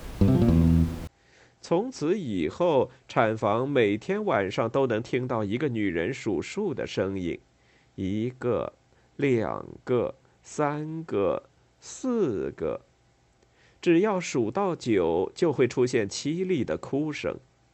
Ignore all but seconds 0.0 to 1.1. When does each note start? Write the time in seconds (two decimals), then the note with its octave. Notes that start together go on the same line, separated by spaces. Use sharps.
0.21 G2
0.28 C3
0.35 F3
0.42 A#2
0.48 E2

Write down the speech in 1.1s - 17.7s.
从此以后，产房每天晚上都能听到一个女人数数的声音，一个，两个，三个。四个，只要数到九，就会出现凄厉的哭声。